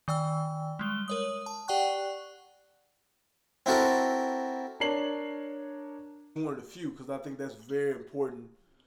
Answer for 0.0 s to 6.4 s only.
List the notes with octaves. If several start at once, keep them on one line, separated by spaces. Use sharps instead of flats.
D#3 D5 G5 E6
G3 G#3 G7
A#4 C#5 D#6
A5
G4 D5 F#5 G5 C#6 F#6
C4 E4 F#4 A4 A#4
D4 A#4 C#5 C7 F#7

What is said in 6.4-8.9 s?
wanted a few because I think that's very important